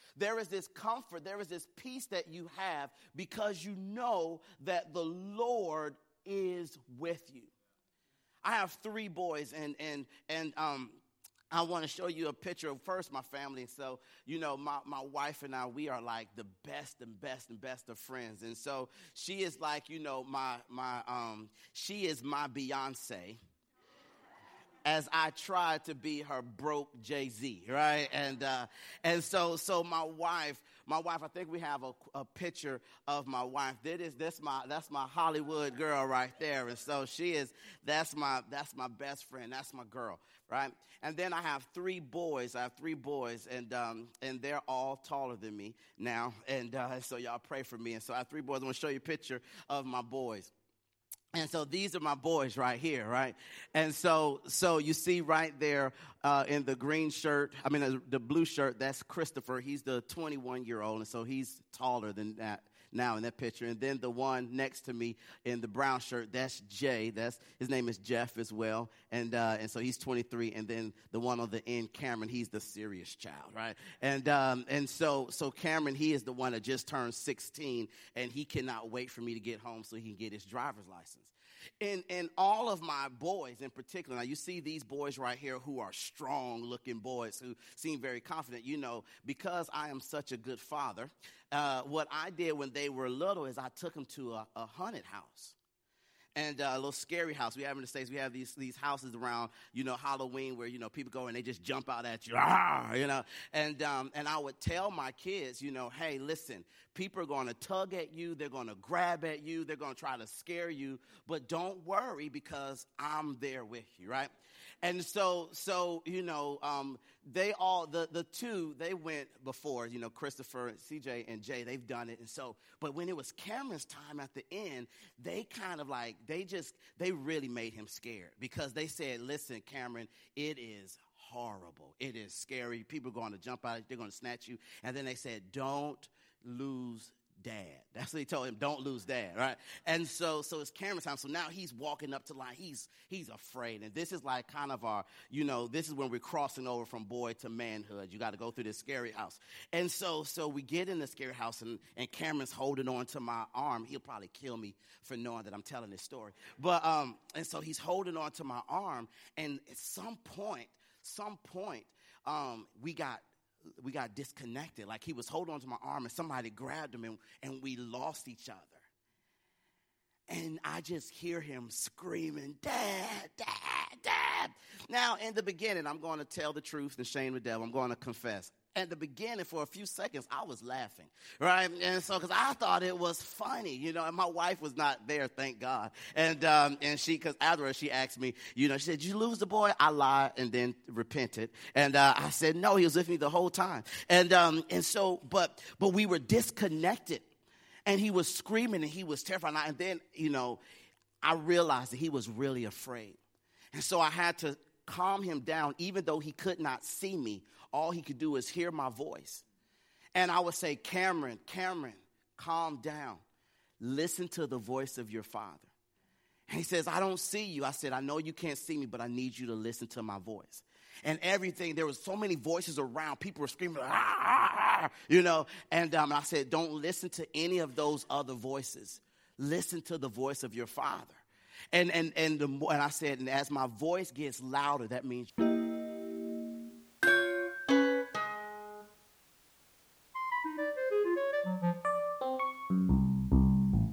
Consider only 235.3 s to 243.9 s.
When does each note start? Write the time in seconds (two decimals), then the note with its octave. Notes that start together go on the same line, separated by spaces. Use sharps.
235.38 A#3 E4 G4 D#5
237.03 F4 C#5 G6
237.68 C#4 B4
238.14 G#3
240.15 C6
240.32 B5
240.45 D#4
240.58 D5
240.77 C5
240.91 G#4
241.05 F4
241.16 C#5
241.33 D5
241.45 F#3
241.61 F3
241.85 D5
242.21 C4
242.39 C#6
242.70 F#2
242.89 C2
243.32 C2
243.73 A1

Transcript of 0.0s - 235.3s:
There is this comfort, there is this peace that you have because you know that the Lord is with you. I have three boys, and and and um, I want to show you a picture of first my family. So, you know, my, my wife and I, we are like the best and best and best of friends. And so she is like, you know, my my um she is my Beyonce as I tried to be her broke Jay Z, right? And uh, and so so my wife, my wife, I think we have a, a picture of my wife. That is that's my that's my Hollywood girl right there. And so she is that's my that's my best friend. That's my girl, right? And then I have three boys. I have three boys, and um, and they're all taller than me now. And uh, so y'all pray for me. And so I have three boys. I'm gonna show you a picture of my boys. And so these are my boys right here, right? And so, so you see right there uh, in the green shirt, I mean, uh, the blue shirt, that's Christopher. He's the 21 year old, and so he's taller than that now in that picture. And then the one next to me in the brown shirt, that's Jay. That's his name is Jeff as well. And uh, and so he's 23. And then the one on the end, Cameron, he's the serious child, right? And um, and so so Cameron, he is the one that just turned 16, and he cannot wait for me to get home so he can get his driver's license. And and all of my boys in particular, now you see these boys right here who are strong looking boys who seem very confident. You know, because I am such a good father, uh, what I did when they were little is I took them to a, a haunted house and uh, a little scary house. We have in the States, we have these, these houses around, you know, Halloween where, you know, people go and they just jump out at you, ah, you know. And, um, and I would tell my kids, you know, hey, listen, people are going to tug at you, they're going to grab at you, they're going to try to scare you, but don't worry because I'm there with you, right? And so, so you know, um, they all the the two they went before. You know, Christopher, CJ, and Jay. They've done it. And so, but when it was Cameron's time at the end, they kind of like they just they really made him scared because they said, "Listen, Cameron, it is." Horrible. It is scary. People are going to jump out. They're going to snatch you. And then they said, "Don't lose dad. That's what he told him. Don't lose dad, right? And so, so it's Cameron's time. So now he's walking up to line. He's he's afraid, and this is like kind of our, you know, this is when we're crossing over from boy to manhood. You got to go through this scary house. And so, so we get in the scary house, and and Cameron's holding on to my arm. He'll probably kill me for knowing that I'm telling this story. But um, and so he's holding on to my arm, and at some point, some point, um, we got we got disconnected. Like he was holding on to my arm and somebody grabbed him and, and we lost each other. And I just hear him screaming, Dad, Dad, Dad. Now, in the beginning, I'm going to tell the truth and shame the devil. I'm going to confess at the beginning for a few seconds i was laughing right? And so because i thought it was funny you know and my wife was not there thank god. And um and she because afterwards she asked me you know she said you lose the boy? I lied and then repented. And uh, i said no he was with me the whole time. And um and so but but we were disconnected. And he was screaming and he was terrified. And then you know i realized that he was really afraid. And so i had to calm him down, even though he could not see me. All he could do is hear my voice. And I would say, Cameron, Cameron, calm down. Listen to the voice of your father. And he says, I don't see you. I said, I know you can't see me, but I need you to listen to my voice. And everything, there was so many voices around. People were screaming, ah, ah, ah, you know. And um, I said, don't listen to any of those other voices. Listen to the voice of your father. And, and, and, the, and I said, and as my voice gets louder, that means